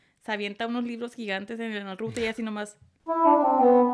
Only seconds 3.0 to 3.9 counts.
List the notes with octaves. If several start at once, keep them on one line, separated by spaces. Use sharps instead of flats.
E4
D4
D4
C4
B3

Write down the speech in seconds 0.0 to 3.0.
se avienta unos libros gigantes en la ruta y así nomás,